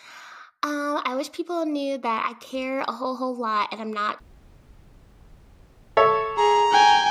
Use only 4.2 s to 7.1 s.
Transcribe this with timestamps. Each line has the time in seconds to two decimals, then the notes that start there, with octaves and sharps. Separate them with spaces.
5.97 A4 C#5 E5
6.37 G#4 A#5
6.72 G5 G#5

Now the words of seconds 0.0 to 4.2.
Um, I wish people knew that I care a whole whole lot, and I'm not